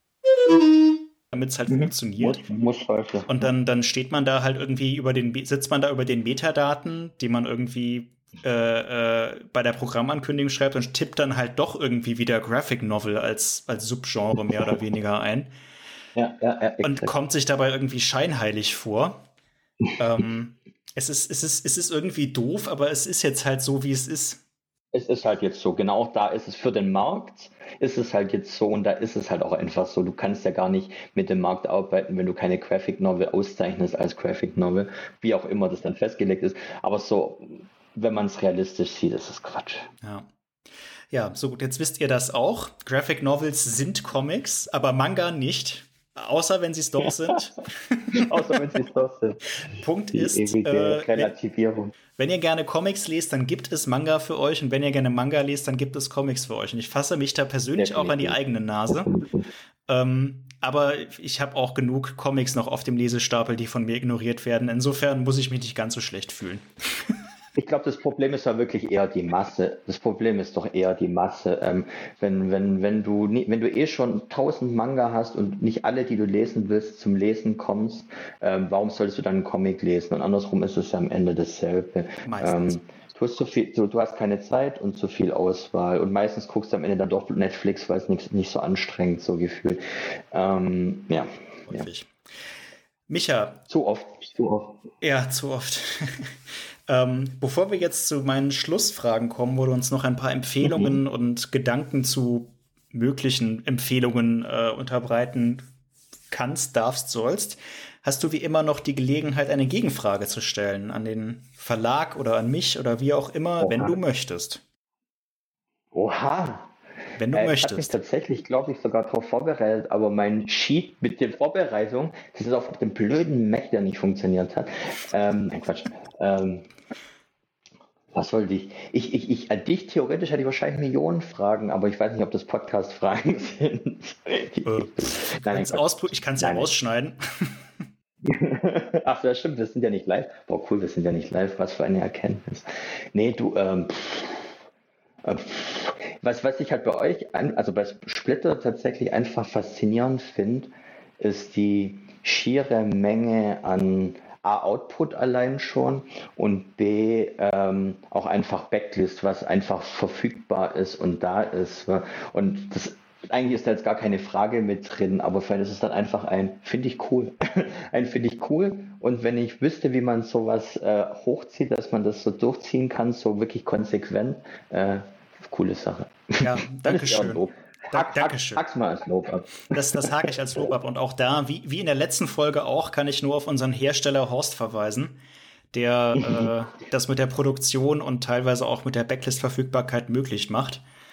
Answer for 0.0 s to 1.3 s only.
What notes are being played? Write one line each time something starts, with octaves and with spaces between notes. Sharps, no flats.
C5
B4
E4
D#4